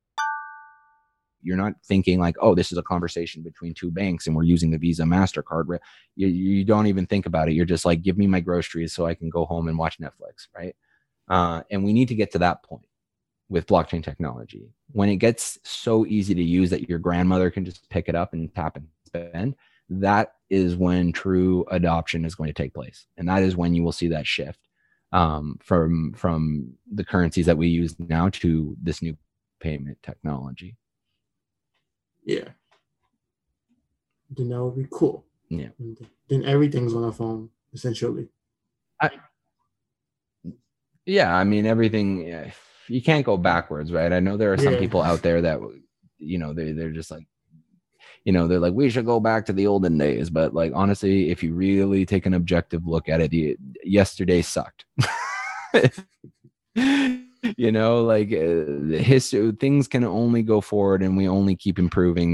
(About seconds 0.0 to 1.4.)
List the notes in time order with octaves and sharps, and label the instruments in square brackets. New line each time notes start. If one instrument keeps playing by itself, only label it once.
[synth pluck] A5 D6 F#6 G6